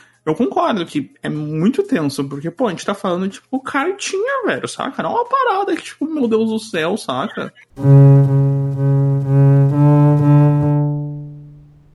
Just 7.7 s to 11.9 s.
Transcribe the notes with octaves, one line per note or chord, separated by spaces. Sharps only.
C#3
C#3
C#3
C#3
D3
D3